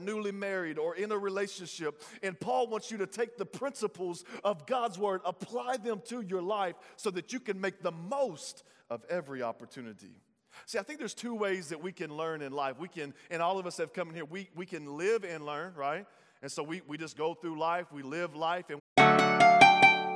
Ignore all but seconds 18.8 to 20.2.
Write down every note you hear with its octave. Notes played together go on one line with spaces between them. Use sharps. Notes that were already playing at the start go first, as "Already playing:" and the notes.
D3 F#3 A3 F#5
F#5
F5
G5
G5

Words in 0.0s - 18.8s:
newly married or in a relationship. And Paul wants you to take the principles of God's word, apply them to your life so that you can make the most of every opportunity. See, I think there's two ways that we can learn in life. We can, and all of us have come in here, we, we can live and learn, right? And so we, we just go through life, we live life, and